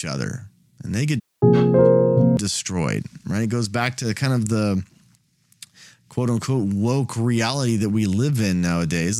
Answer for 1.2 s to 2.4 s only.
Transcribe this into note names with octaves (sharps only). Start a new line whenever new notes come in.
C3 F3 A#3 G#4
C5
A#4
C3 F3 A#3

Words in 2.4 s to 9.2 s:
destroyed right it goes back to kind of the quote unquote woke reality that we live in nowadays.